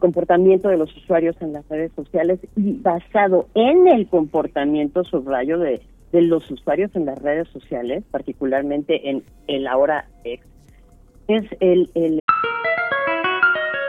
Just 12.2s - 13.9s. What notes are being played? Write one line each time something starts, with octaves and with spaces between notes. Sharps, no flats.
E6
A#4
E5
F5
C#5
E4
F#4
F6
D#5
C#5